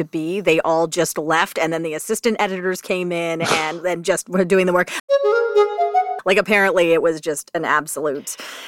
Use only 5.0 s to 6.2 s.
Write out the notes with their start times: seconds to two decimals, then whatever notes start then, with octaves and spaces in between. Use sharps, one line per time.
5.09 C#5
5.23 G#4
5.32 A#4
5.55 G#4
5.78 F5
5.94 F#5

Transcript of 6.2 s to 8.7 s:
Like apparently it was just an absolute